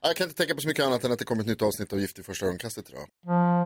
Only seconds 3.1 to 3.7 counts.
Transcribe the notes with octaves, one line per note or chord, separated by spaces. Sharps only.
F3